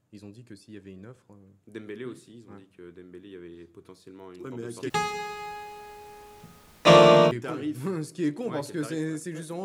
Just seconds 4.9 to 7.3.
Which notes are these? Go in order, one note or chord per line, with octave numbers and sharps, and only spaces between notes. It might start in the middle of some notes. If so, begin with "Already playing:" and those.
G#4
D3 D#3 F3 A3 A#3 D4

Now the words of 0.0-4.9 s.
Ils ont dit que s'il y avait une offre. euh, Dembélé aussi, ils ont Ouais. dit que Dembélé, il y avait potentiellement une Ouais, mais sortie.